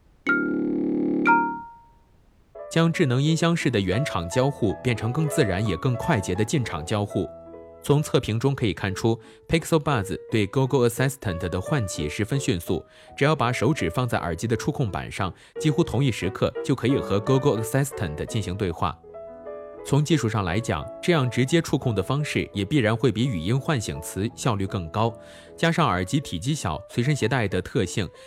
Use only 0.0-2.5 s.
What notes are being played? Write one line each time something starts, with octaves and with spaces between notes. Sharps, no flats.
D1 F6 C#7
A#5 F6 D7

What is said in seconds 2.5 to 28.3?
将智能音箱式的原厂交互变成更自然也更快捷的进场交互。从测评中可以看出，Pixel Buds 对 Google Assistant 的唤起十分迅速，只要把手指放在耳机的触控板上，几乎同一时刻就可以和 Google Assistant 进行对话。从技术上来讲，这样直接触控的方式也必然会比语音唤醒词效率更高。加上耳机体积小、随身携带的特性，